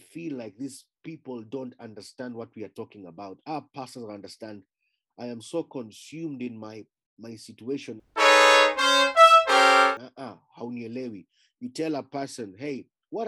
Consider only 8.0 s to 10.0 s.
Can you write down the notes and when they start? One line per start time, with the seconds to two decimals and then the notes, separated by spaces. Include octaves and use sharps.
8.17 D#4 G#4 A4 B4 C#5
8.76 C#4 C5
9.15 E5
9.47 C#4 G4 A4 A#4 C5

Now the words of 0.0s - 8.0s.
feel like these people don't understand what we are talking about. Our pastors understand. I am so consumed in my my situation.